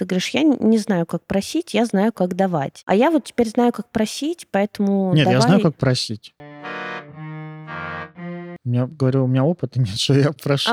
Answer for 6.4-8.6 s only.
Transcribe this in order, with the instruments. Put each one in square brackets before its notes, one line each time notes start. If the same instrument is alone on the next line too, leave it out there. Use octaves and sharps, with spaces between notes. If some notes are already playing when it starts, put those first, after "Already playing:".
Already playing: [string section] D3
[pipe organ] F#3 A#3 F4 B4 D#5
[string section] D#3
[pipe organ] F2 D#3 A#3
[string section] F3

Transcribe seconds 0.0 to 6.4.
Ты говоришь, я не знаю, как просить, я знаю, как давать. А я вот теперь знаю, как просить, поэтому Нет, давай... я знаю, как просить.